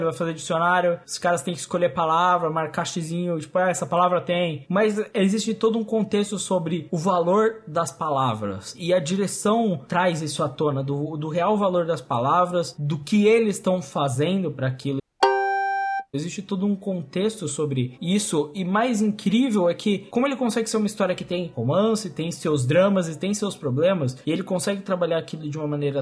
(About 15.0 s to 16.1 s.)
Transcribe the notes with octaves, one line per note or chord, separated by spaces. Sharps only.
G4 C5 G5 A#5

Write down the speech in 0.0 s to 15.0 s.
vai fazer dicionário, os caras têm que escolher palavra, marcar xizinho, tipo, ah, essa palavra tem. Mas existe todo um contexto sobre o valor das palavras. E a direção traz isso à tona, do, do real valor das palavras, do que eles estão fazendo para aquilo.